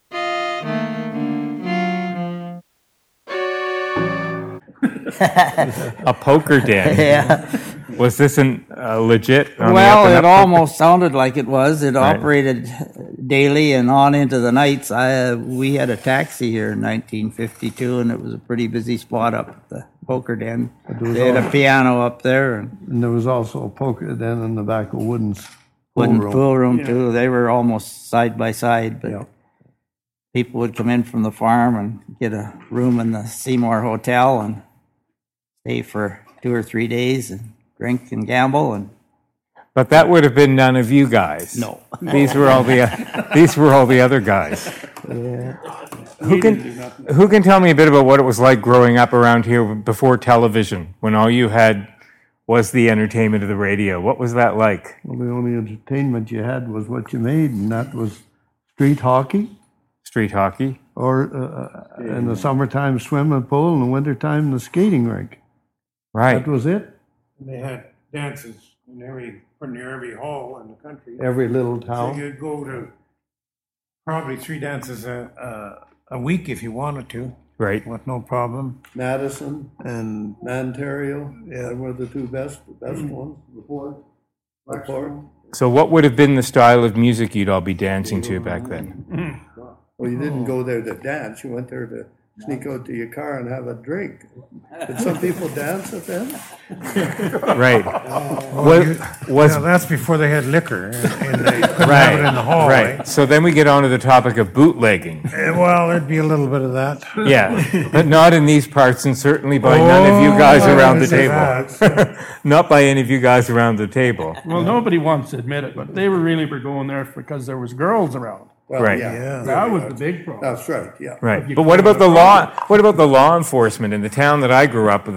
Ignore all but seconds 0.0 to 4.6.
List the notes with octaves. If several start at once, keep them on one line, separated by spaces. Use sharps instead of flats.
F4 D#5
D#3 A3 A#3
D3 A#3
F#3 F4
F3
F#4 C#5 D5
A1 F#3